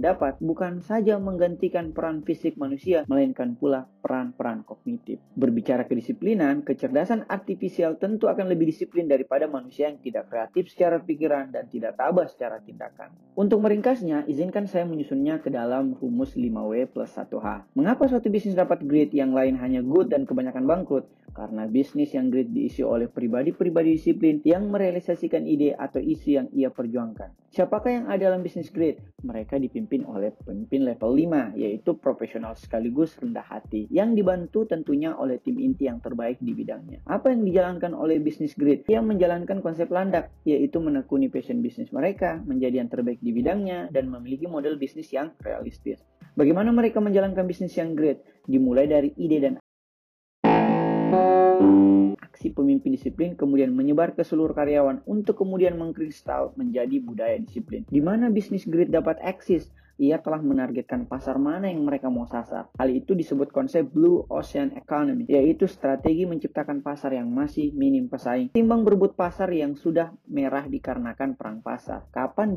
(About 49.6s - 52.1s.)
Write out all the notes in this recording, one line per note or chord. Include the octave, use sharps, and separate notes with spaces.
A1
A1
F#3
G2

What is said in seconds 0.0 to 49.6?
dapat bukan saja menggantikan peran fisik manusia, melainkan pula peran-peran kognitif. Berbicara kedisiplinan, kecerdasan artifisial tentu akan lebih disiplin daripada manusia yang tidak kreatif secara pikiran dan tidak tabah secara tindakan. Untuk meringkasnya, izinkan saya menyusunnya ke dalam rumus 5W plus 1H. Mengapa suatu bisnis dapat great yang lain hanya good dan kebanyakan bangkrut? Karena bisnis yang great diisi oleh pribadi-pribadi disiplin yang merealisasikan ide atau isu yang ia perjuangkan. Siapakah yang ada dalam bisnis great? Mereka dipimpin oleh pemimpin level 5, yaitu profesional sekaligus rendah hati, yang dibantu tentunya oleh tim inti yang terbaik di bidangnya. Apa yang dijalankan oleh bisnis great? Yang menjalankan konsep landak, yaitu menekuni passion bisnis mereka, menjadi yang terbaik di bidangnya, dan memiliki model bisnis yang realistis. Bagaimana mereka menjalankan bisnis yang great? Dimulai dari ide dan